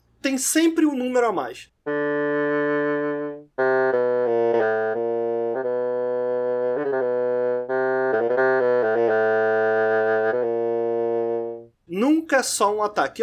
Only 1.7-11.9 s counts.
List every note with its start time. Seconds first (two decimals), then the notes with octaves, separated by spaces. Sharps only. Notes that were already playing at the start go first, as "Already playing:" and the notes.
1.87 D3
3.58 C3
3.93 B2
4.26 A#2
4.53 A#2
4.60 A2
4.95 A#2
5.55 C3
5.63 B2
6.77 D3
6.84 C#3
6.92 C3
7.01 B2
7.69 C3
8.13 A2
8.21 A#2
8.29 B2
8.37 C3
8.60 B2
8.83 A2
8.96 A#2
9.09 A2
10.33 B2
10.43 A#2